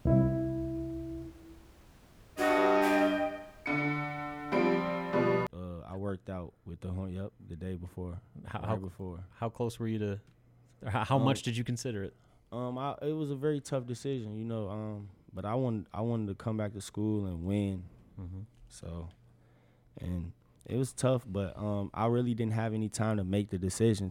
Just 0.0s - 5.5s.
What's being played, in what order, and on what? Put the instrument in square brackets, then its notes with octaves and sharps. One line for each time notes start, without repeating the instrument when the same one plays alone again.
[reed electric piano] C2 E4
[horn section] G2 [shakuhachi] F#4 [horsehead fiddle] D#5
[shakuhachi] G5
[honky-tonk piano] D3 C#7
F3 G3 C4 D7
B2 F3 G3